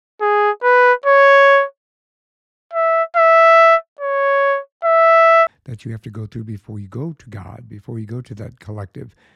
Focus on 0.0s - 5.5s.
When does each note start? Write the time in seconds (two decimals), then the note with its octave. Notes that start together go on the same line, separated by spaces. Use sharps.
0.21 G#4
0.63 B4
1.06 C#5
2.74 E5
3.16 E5
4.01 C#5
4.85 E5